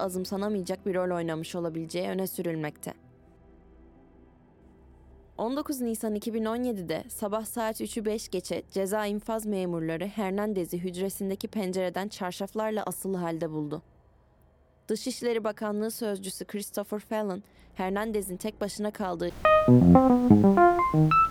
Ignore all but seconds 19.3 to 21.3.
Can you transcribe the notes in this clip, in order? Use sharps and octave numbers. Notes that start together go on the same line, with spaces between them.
D#5
B2
F2
C4
B3
G#2
G3
F4
C6
D#3
E6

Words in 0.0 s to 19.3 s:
azımsanamayacak bir rol oynamış olabileceği öne sürülmekte. 19 Nisan 2017'de sabah saat 3'ü 5 geçe ceza infaz memurları Hernandez'i hücresindeki pencereden çarşaflarla asılı halde buldu. Dışişleri Bakanlığı Sözcüsü Christopher Fallon, Hernandez'in tek başına kaldığı